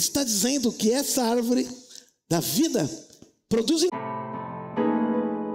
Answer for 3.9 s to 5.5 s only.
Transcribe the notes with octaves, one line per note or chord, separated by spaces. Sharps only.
A2 C3 A3 B5
F2
A3 A#3 C#4 D#4 G#4 B4
B4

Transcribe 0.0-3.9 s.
está dizendo que essa árvore da vida produz